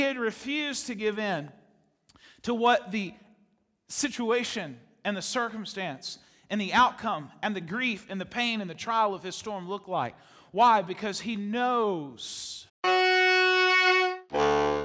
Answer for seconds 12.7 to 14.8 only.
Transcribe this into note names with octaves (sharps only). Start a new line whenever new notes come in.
F#4
D2